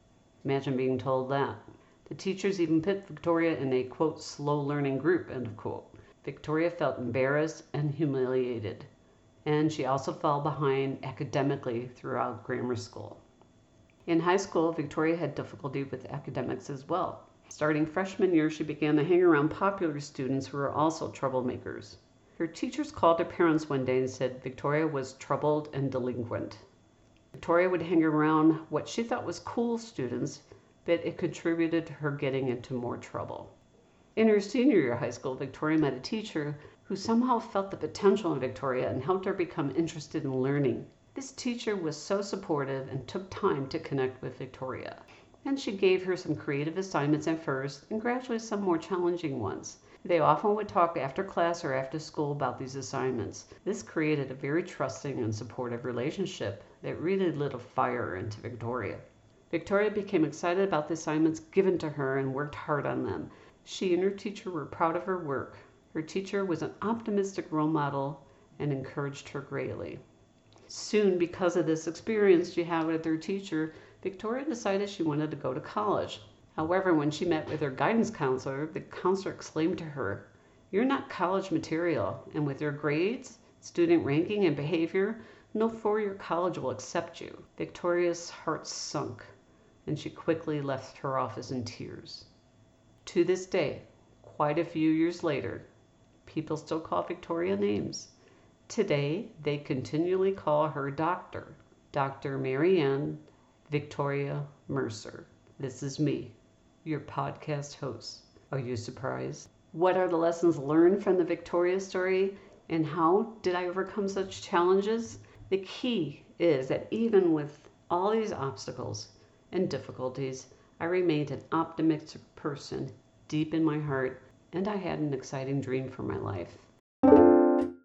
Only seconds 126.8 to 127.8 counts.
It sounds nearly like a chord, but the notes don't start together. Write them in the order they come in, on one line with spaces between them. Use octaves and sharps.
C4 D4 A4 F4